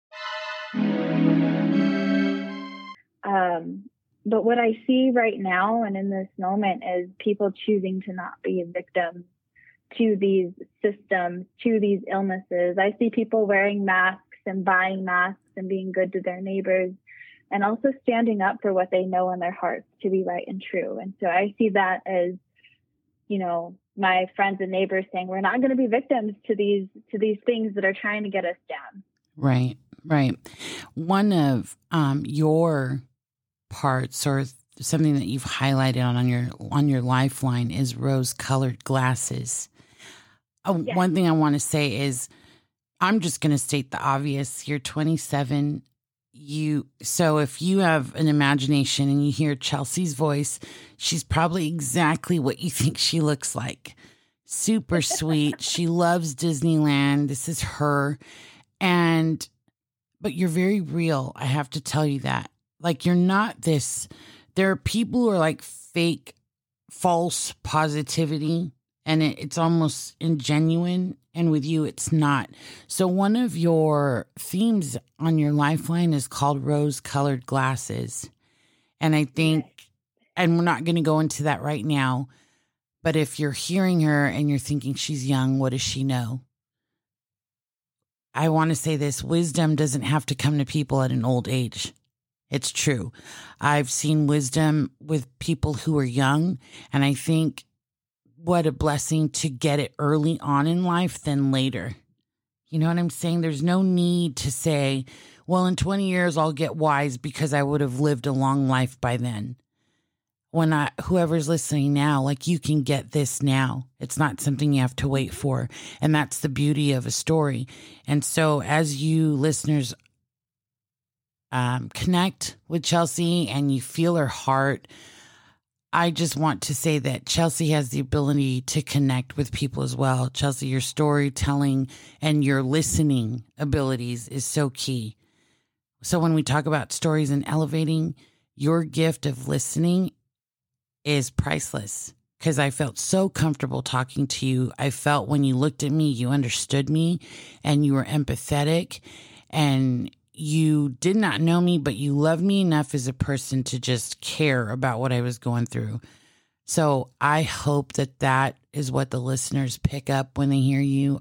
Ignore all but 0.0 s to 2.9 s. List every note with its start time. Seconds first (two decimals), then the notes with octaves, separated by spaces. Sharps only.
0.10 D#5 A5 B5 C6 E6 F#6
0.72 E3 G#3 B3 C#4 D#4
1.69 G3 C#4 E5 G6 C#7
2.46 C6